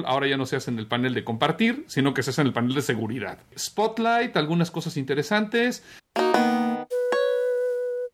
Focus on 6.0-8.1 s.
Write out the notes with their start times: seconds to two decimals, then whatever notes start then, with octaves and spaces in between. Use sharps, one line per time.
6.16 A#3 D#4 F#4
6.34 D#3 A#3 B3
6.91 B4
7.12 C#5